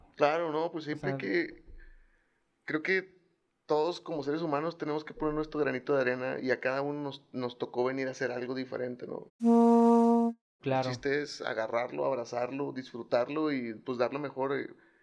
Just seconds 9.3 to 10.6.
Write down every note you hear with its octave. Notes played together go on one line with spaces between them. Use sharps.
A#3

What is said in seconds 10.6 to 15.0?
Claro. El chiste es agarrarlo, abrazarlo, disfrutarlo y pues dar lo mejor.